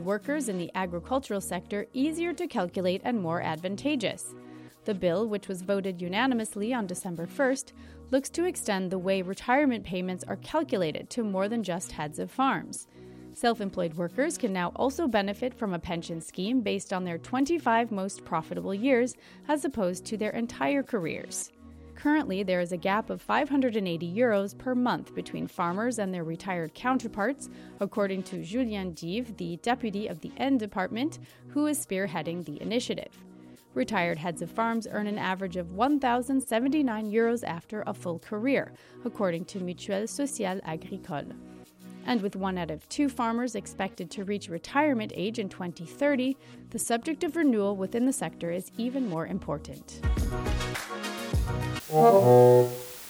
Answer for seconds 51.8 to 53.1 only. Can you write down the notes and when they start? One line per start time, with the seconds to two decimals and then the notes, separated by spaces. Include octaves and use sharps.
51.91 D#3
52.00 A#3
52.09 G3
52.19 B2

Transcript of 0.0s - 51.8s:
workers in the agricultural sector easier to calculate and more advantageous. The bill, which was voted unanimously on December 1st, looks to extend the way retirement payments are calculated to more than just heads of farms. Self employed workers can now also benefit from a pension scheme based on their 25 most profitable years as opposed to their entire careers. Currently, there is a gap of 580 euros per month between farmers and their retired counterparts, according to Julien Dive, the deputy of the Aisne department, who is spearheading the initiative. Retired heads of farms earn an average of 1,079 euros after a full career, according to Mutuelle Sociale Agricole. And with one out of two farmers expected to reach retirement age in 2030, the subject of renewal within the sector is even more important.